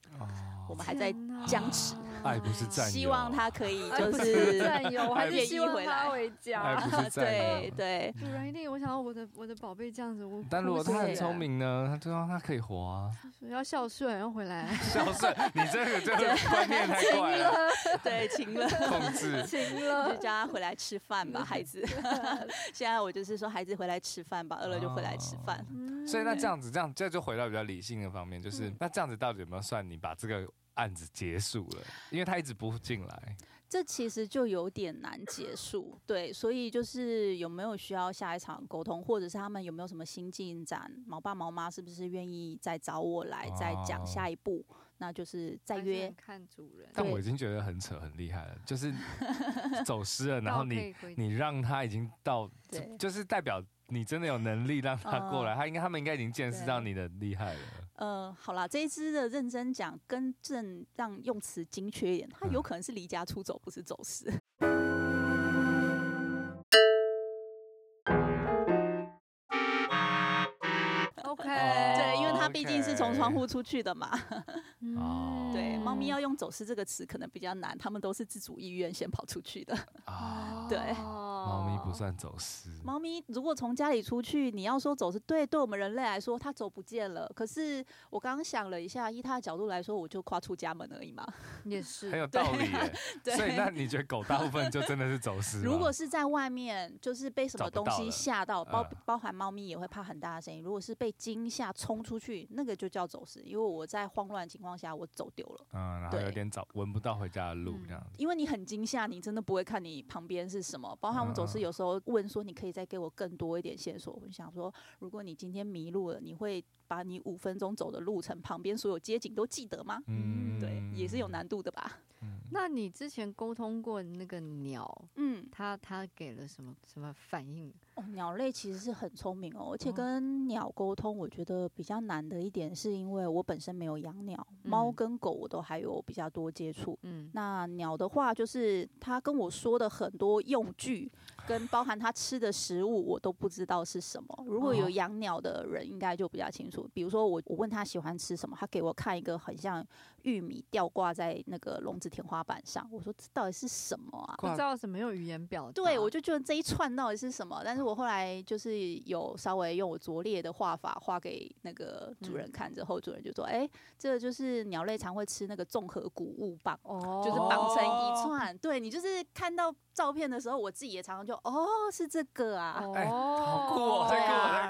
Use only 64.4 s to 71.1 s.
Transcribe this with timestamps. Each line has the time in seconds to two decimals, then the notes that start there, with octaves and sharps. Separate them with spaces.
64.62 F#2 E3 C4 E4 G#4 D5 F#6
66.72 A4 E5 G6 A6 F7
68.07 A#1 D#2 F3 B3 G#4 G6
68.46 A3 A#3 G#4
68.67 F3 D#4 F#4
69.51 C4 C#4 G4 A4 A#4
69.90 C#3 F3 F#3 D#4 C#6 D#6
70.62 E3 F#3 D#4 E4 F#4 G4